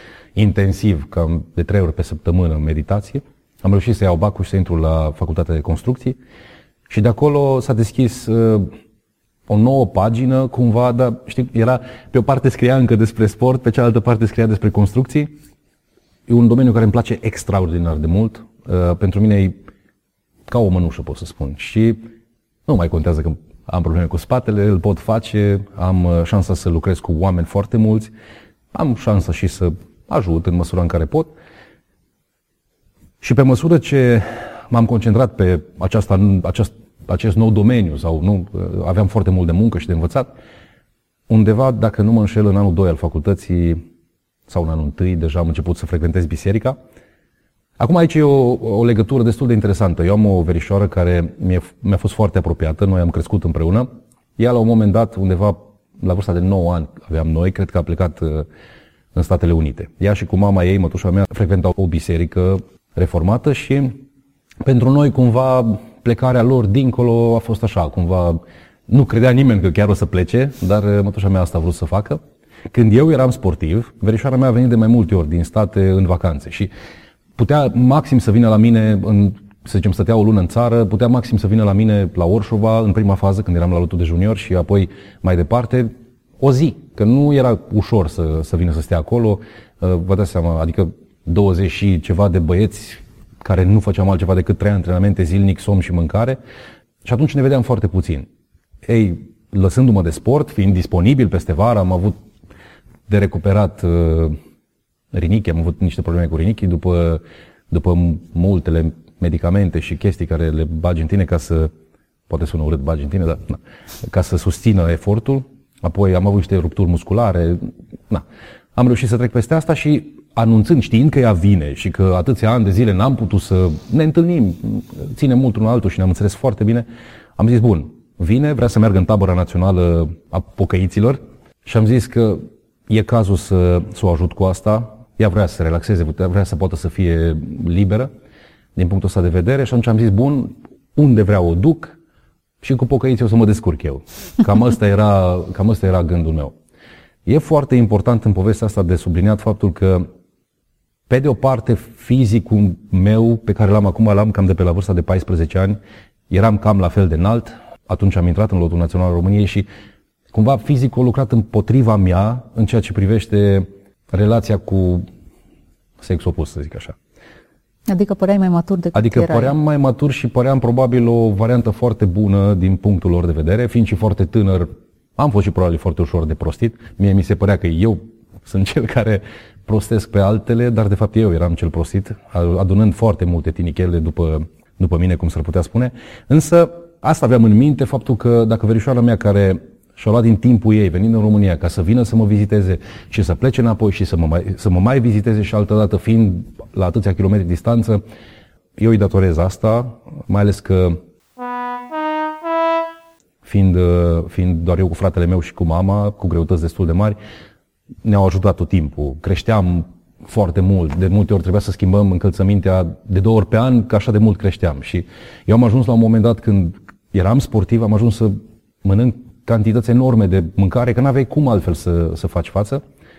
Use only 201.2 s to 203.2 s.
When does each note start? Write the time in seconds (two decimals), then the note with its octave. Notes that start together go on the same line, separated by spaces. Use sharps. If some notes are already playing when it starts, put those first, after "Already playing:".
201.39 B3
201.92 D#4
202.44 E4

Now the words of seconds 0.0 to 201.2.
intensiv, cam de trei ori pe săptămână în meditație. Am reușit să iau bacul și să intru la facultatea de construcții și de acolo s-a deschis uh, o nouă pagină, cumva, dar știi, era, pe o parte scria încă despre sport, pe cealaltă parte scria despre construcții. E un domeniu care îmi place extraordinar de mult. Uh, pentru mine e ca o mănușă, pot să spun. Și nu mai contează că am probleme cu spatele, îl pot face, am uh, șansa să lucrez cu oameni foarte mulți, am șansa și să ajut în măsura în care pot. Și pe măsură ce m-am concentrat pe aceasta, acest, acest nou domeniu sau nu, uh, aveam foarte mult de muncă și de învățat, undeva, dacă nu mă înșel, în anul 2 al facultății sau în anul 1, deja am început să frecventez biserica Acum aici e o, o legătură destul de interesantă. Eu am o verișoară care mi-a, mi-a fost foarte apropiată, noi am crescut împreună. Ea la un moment dat, undeva la vârsta de 9 ani aveam noi, cred că a plecat uh, în Statele Unite. Ea și cu mama ei, mătușa mea, frecventau o biserică reformată și pentru noi cumva plecarea lor dincolo a fost așa, cumva nu credea nimeni că chiar o să plece, dar uh, mătușa mea asta a vrut să facă. Când eu eram sportiv, verișoara mea a venit de mai multe ori din state în vacanțe și putea maxim să vină la mine în să zicem, stătea o lună în țară, putea maxim să vină la mine la Orșova în prima fază, când eram la lotul de junior și apoi mai departe, o zi, că nu era ușor să, să vină să stea acolo. Uh, vă dați seama, adică 20 și ceva de băieți care nu făceam altceva decât trei antrenamente zilnic, somn și mâncare. Și atunci ne vedeam foarte puțin. Ei, lăsându-mă de sport, fiind disponibil peste vară, am avut de recuperat uh, rinichi, am avut niște probleme cu rinichii după, după multele medicamente și chestii care le bagi în tine ca să, poate sună urât bagi în tine, dar na, ca să susțină efortul. Apoi am avut niște rupturi musculare. Na. Am reușit să trec peste asta și anunțând, știind că ea vine și că atâția ani de zile n-am putut să ne întâlnim, ținem mult unul altul și ne-am înțeles foarte bine, am zis, bun, vine, vrea să meargă în tabăra națională a pocăiților și am zis că e cazul să, să o ajut cu asta, ea vrea să se relaxeze, vrea să poată să fie liberă din punctul ăsta de vedere și atunci am zis, bun, unde vreau o duc și cu pocăiții o să mă descurc eu. Cam ăsta era, cam ăsta era gândul meu. E foarte important în povestea asta de subliniat faptul că pe de o parte, fizicul meu, pe care l-am acum, l-am cam de pe la vârsta de 14 ani, eram cam la fel de înalt, atunci am intrat în lotul național al României și cumva fizicul a lucrat împotriva mea în ceea ce privește relația cu sex opus, să zic așa. Adică păreai mai matur decât Adică erai. păream mai matur și păream probabil o variantă foarte bună din punctul lor de vedere, fiind și foarte tânăr, am fost și probabil foarte ușor de prostit. Mie mi se părea că eu sunt cel care prostesc pe altele, dar de fapt eu eram cel prostit, adunând foarte multe tinichele după, după mine, cum s-ar putea spune. Însă asta aveam în minte, faptul că dacă verișoara mea care și-a luat din timpul ei, venind în România, ca să vină să mă viziteze și să plece înapoi și să mă mai, să mă mai viziteze și altă dată, fiind la atâția kilometri distanță, eu îi datorez asta, mai ales că